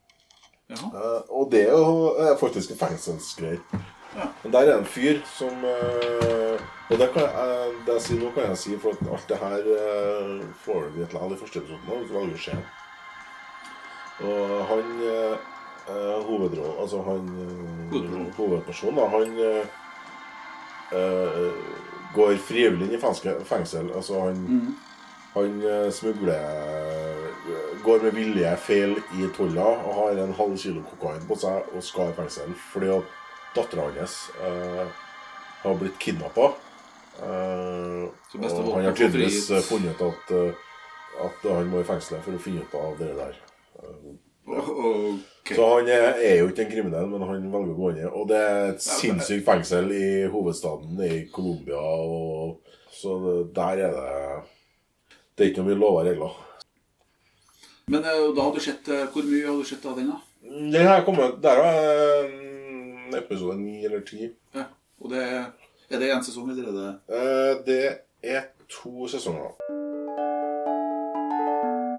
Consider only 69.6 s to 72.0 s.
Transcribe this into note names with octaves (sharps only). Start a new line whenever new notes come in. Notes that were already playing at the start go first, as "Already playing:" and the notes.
Already playing: B4 D5
D4
A4
G#5
D4 D5 F#5
A4
D4 E5 G#5
A4
D4 G#5 B5
F#5 A5
A4
D5 F#5
B3